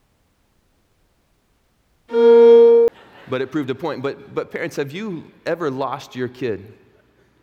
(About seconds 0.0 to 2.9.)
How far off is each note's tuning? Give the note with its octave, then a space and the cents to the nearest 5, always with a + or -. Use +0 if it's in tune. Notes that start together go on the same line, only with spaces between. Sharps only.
A#3 +30 A#4 +0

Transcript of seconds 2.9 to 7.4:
but it proved a point. But, but parents, have you ever lost your kid?